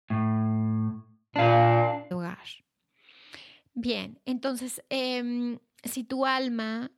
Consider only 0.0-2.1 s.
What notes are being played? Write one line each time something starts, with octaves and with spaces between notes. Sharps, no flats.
A2
A#2 D4 F5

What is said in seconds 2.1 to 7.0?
hogar. Bien, entonces, em, si tu alma